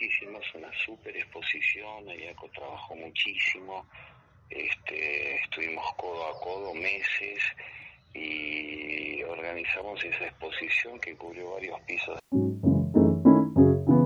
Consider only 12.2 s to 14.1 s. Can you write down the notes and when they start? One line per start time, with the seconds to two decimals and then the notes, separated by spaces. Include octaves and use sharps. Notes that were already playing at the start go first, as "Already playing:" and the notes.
12.32 G#2 F#3 C#4
12.63 F#2 C#3 E3 G#3
12.94 F#2 E3 A3 D#4 G#4
13.25 D#3 A3 C#4 E4
13.56 F#2 C#3 F#3 C#4 G#4
13.87 C#3 E3 B3